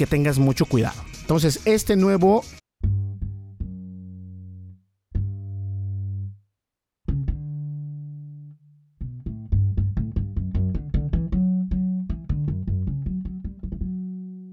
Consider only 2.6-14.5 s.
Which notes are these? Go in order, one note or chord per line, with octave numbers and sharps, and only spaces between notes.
G2
G2
F#2
G2
C#3
D3
B2
A2
G2
G2
A2
G2
F#2
F#2
D3
D3
E3
F#3
F#3
E3
D3
F#2
F#2
C#3
F#3
F#3
G3
F#3
E3
F#3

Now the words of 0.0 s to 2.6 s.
que tengas mucho cuidado. Entonces, este nuevo,